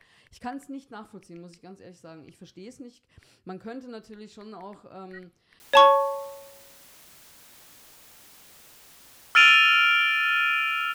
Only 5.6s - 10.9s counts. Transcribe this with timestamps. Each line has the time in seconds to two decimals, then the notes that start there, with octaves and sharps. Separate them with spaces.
5.73 C#5 A5 C#6
9.35 E6 F6 A6 D7 D#7 F7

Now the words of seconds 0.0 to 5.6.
ich kann es nicht nachvollziehen, muss ich ganz ehrlich sagen. Ich verstehe es nicht. Man könnte natürlich schon auch ähm,